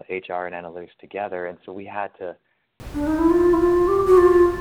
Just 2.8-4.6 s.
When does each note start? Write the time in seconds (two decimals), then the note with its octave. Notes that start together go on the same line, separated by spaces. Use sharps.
2.94 D4
3.07 D#4
3.18 E4
3.30 F4
3.53 E4
3.60 F4
3.88 G4
4.07 F#4
4.17 F4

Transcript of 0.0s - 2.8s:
HR and analytics together, and so we had to.